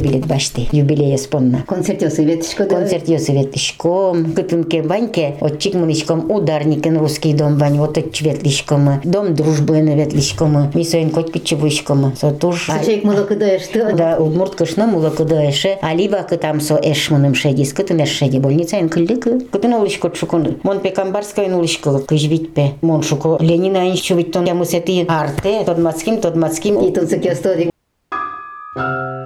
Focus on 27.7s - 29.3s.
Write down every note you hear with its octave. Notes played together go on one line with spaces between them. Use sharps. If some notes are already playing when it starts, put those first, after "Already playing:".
D6 D#6 G#6
C3 F#5 E6 F6